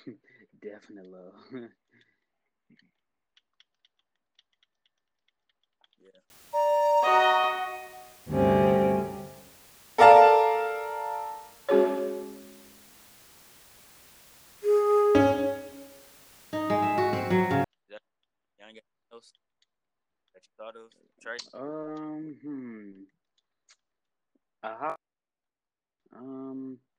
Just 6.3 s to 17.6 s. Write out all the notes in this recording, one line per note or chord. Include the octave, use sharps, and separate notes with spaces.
D5 A#5
F#4 D#5 F#5
D2 G2 C3 C4 C#4
A4 A#4 D5 F5 A5
G#3 C#4 F#4 G#4 C#5
G#4
C#4
D#4
G#3
E5
F#4
C4
F#3
C#3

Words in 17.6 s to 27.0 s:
That, y'all got anything else that you thought of, Trey? um, hmm. A high. Um.